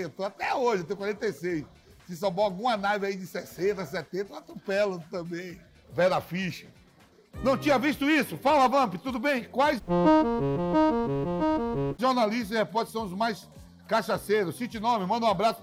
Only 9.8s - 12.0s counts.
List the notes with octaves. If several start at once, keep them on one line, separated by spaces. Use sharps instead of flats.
F3
D#4
A#3
C#3
F3
D#4
A#3
C#3
F3
D#4
A#3
C#3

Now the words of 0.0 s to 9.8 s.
eu tô até hoje, eu tenho 46. Se souber alguma nave aí de 60, 70, eu atropelo também. Vera Ficha. Não tinha visto isso? Fala, Vamp, tudo bem? Quais